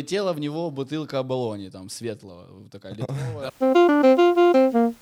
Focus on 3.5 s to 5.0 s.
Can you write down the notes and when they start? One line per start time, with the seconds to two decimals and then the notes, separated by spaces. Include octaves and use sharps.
3.61 C4
3.75 F4
3.89 D4
4.03 C4
4.18 F4
4.36 F4
4.54 C4
4.74 A#3